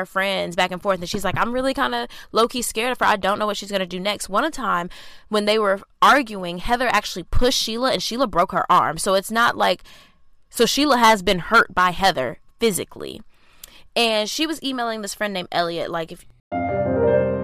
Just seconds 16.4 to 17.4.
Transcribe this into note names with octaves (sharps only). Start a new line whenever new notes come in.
F2 F5
C3 G3 D5
F2 C5
A#4
C3 G3 C5 D5